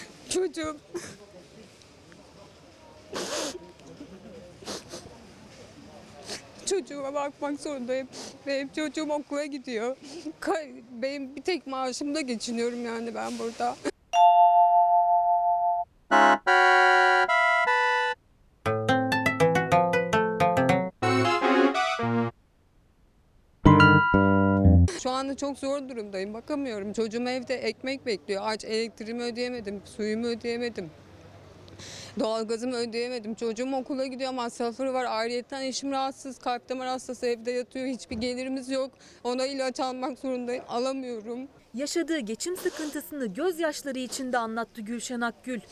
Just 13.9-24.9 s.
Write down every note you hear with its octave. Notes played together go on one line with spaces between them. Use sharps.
F5 A5
G#3 C#4 D#4 F4 E5 F#6
F#4 C#5 G5 B5 F6
E5 F5 B5
B4 A5 B5
A2
C4
A5
E5
E3
F#4
F3
B4
A3
F3
C3
F#3
A2 C4 F#4 E6 C#7
F4 G#4 F5 C6 E6
C4 C#4 F4 F#4 G#4
E5 F#5 D6 D#6
A#2 A#3
G2 D3 D#3 A#4 B5 C6
B5 F6
G2
F2